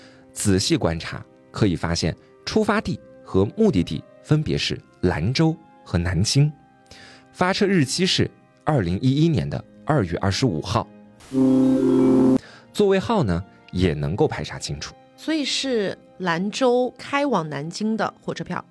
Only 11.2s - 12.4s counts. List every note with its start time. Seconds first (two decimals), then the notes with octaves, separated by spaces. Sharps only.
11.33 C3 D4
11.48 E4
11.63 G4
11.77 C3 F4
11.89 E4
11.99 A3
12.11 A#3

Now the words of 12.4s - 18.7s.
座位号呢也能够排查清楚。所以是兰州开往南京的火车票。